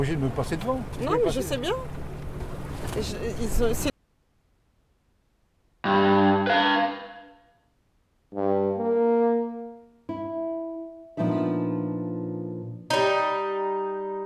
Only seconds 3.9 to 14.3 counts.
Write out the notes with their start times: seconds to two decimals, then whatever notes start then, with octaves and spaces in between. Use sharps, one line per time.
5.85 G2
6.47 B4 F5
8.34 G2
8.77 A#3
10.09 E4
11.17 A#2 F3 B3 D4 D#4 E5
12.90 G3 D#4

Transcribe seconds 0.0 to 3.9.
obligés de me passer devant. Non, mais je sais bien. C'est